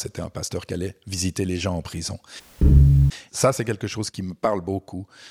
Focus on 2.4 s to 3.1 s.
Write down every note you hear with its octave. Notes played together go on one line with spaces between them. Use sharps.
C#2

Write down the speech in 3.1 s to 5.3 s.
Ça, c'est quelque chose qui me parle beaucoup